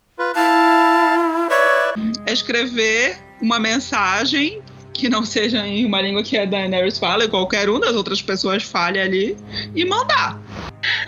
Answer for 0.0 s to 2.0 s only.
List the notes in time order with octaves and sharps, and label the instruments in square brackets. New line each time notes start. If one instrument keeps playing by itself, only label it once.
[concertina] F4 B4
[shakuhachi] E4 [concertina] F5 A5
[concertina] B4 D5 E5 [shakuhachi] C#5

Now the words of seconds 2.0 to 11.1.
escrever uma mensagem que não seja em uma língua que a Daenerys fala e qualquer uma das outras pessoas fale ali e mandar.